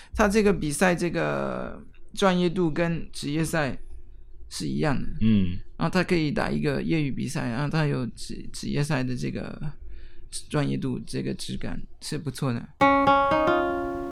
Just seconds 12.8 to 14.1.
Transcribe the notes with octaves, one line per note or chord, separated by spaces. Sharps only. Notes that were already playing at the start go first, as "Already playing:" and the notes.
C#4
C#4
D#4
F4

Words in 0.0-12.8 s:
他这个比赛这个专业度跟职业赛是一样的，嗯，然后他可以打一个业余比赛，然后他有职职业赛的这个专业度，这个质感是不错的。